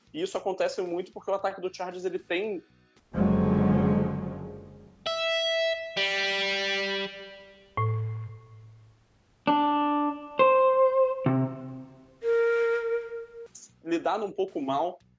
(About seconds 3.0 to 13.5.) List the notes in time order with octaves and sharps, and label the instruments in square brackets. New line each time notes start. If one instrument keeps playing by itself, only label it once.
[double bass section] F#1 D3 F3 F#3 G#3
[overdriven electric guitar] E5
G3
[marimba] A2
[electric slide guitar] D4
C5
C3
[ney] A#4